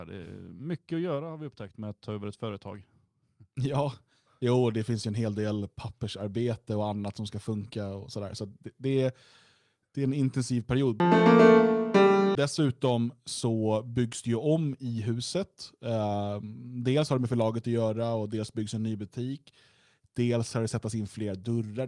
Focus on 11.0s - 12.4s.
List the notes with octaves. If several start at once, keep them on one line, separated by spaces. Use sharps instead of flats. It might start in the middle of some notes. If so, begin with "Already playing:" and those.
Already playing: F3
A3
A#3
A3
G3